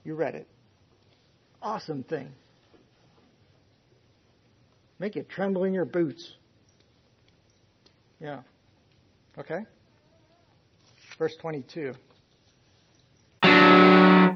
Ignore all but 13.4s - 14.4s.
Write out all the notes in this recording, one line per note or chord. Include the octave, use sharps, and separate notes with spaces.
F#3 D4